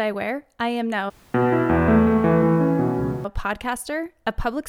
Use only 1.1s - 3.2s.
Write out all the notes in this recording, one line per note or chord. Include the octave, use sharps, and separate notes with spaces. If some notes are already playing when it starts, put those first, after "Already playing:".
B2
E4
E2
A3
A3
E3
E3
C#4
B2
C#2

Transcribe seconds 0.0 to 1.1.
I wear, I am now